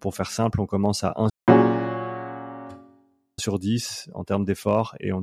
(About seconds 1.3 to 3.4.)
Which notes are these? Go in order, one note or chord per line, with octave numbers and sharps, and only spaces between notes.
A#2 F#3 C#4 F#4 G#4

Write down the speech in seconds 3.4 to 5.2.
sur 10 en termes d'effort et on